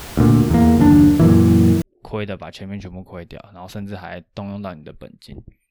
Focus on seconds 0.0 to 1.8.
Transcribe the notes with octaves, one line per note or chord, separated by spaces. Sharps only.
D2 A#2
E2 A#3
F#1 D#2 D4
F#2 A#2 E3